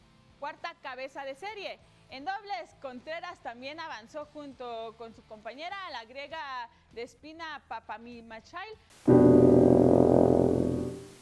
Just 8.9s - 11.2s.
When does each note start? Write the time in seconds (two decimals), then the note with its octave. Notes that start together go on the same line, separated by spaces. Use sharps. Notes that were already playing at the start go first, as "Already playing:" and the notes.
9.07 F1 B2 D4 G4